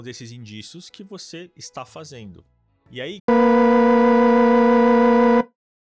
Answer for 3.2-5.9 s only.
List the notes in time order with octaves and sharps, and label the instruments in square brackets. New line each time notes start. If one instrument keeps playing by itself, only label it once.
[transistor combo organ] A#3 B4